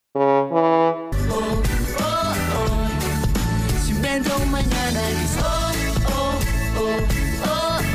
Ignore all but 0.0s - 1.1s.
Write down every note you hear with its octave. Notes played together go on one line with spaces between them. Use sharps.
C#3
E3